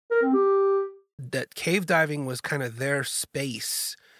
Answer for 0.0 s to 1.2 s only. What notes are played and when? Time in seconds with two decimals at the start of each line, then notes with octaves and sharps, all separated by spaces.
0.11 A#4
0.22 C4
0.33 G4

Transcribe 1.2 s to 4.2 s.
That cave diving was kind of their space,